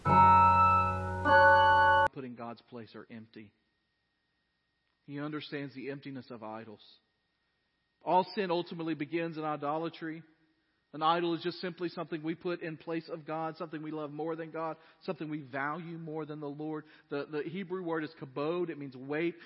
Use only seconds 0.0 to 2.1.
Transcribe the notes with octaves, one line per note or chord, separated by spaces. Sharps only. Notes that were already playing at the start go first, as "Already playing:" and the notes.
F#2 D3 B4 A#5 E6 C#7
D4 C#5 F#6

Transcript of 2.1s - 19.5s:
put in God's place are empty. He understands the emptiness of idols. All sin ultimately begins in idolatry. An idol is just simply something we put in place of God, something we love more than God, something we value more than the Lord. The, the Hebrew word is kabod. It means weight.